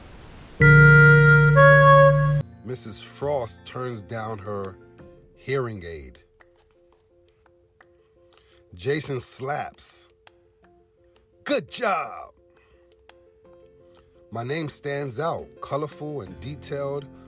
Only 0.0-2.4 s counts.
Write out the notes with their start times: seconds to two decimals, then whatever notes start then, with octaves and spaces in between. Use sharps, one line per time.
0.60 A#1 D3 A#4 B6
1.55 C#5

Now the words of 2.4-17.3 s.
Mrs. Frost turns down her hearing aid. Jason slaps. Good job! My name stands out, colorful and detailed